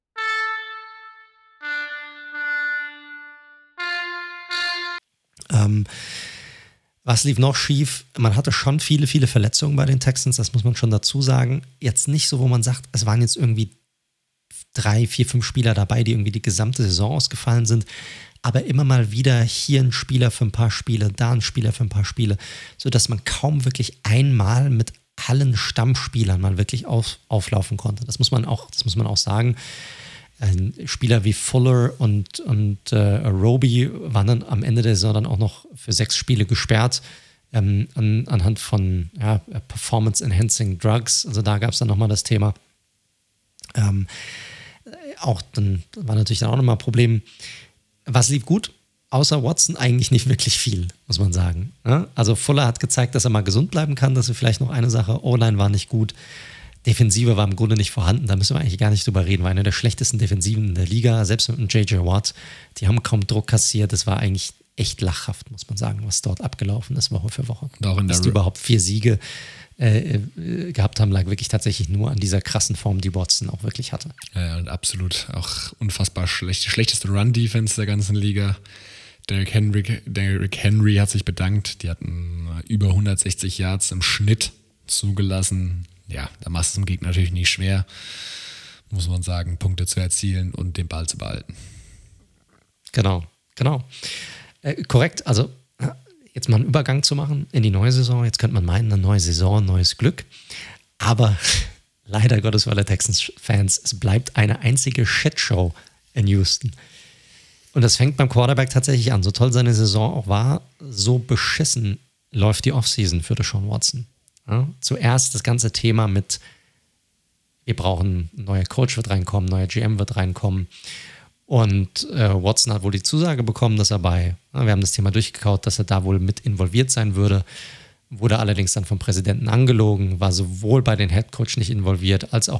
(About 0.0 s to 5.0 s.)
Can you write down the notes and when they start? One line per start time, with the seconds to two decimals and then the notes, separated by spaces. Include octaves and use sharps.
0.17 A4
1.62 D4
2.34 D4
3.79 F4
4.50 F4